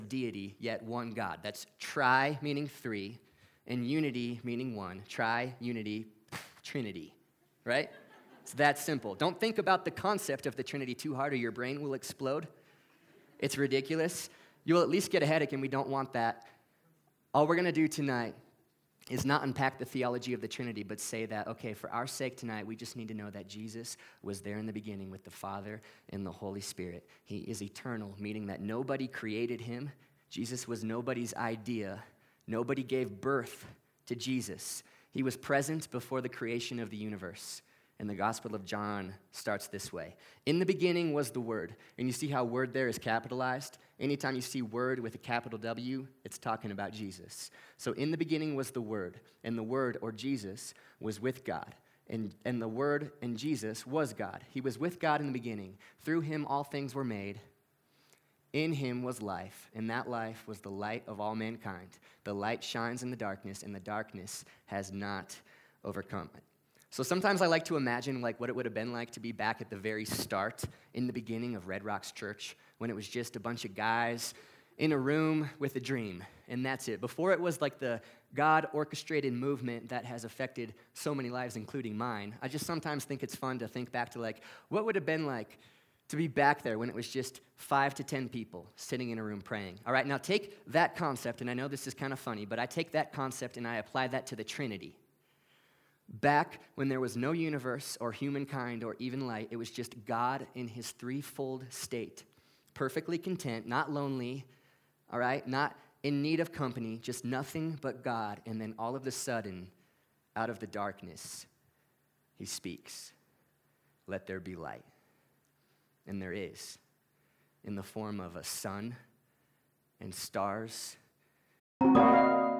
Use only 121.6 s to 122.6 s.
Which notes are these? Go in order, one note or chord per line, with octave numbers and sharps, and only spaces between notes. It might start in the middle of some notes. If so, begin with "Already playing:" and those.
C4 F#4 A#5
A#3 F#4 D5 F5 B5 D#6
D#5 F5